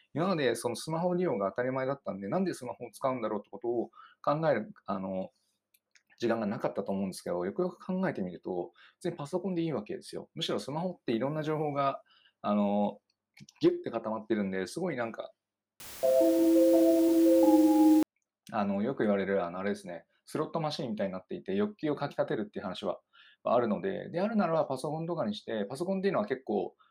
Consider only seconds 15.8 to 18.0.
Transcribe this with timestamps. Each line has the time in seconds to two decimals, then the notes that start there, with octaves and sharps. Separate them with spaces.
16.03 C5 E5
16.21 E4
16.39 E4
16.55 C5
16.73 E4 E5
16.91 E4
17.08 E4
17.26 C5
17.43 D#4 G#5
17.60 D#4
17.78 D#4